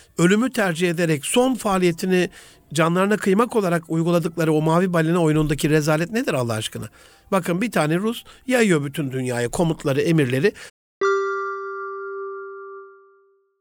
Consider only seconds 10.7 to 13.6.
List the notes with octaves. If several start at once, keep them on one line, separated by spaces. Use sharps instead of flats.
G4 D6 F6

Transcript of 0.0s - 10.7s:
ölümü tercih ederek son faaliyetini canlarına kıymak olarak uyguladıkları o mavi balina oyunundaki rezalet nedir Allah aşkına? Bakın bir tane Rus yayıyor bütün dünyaya komutları, emirleri.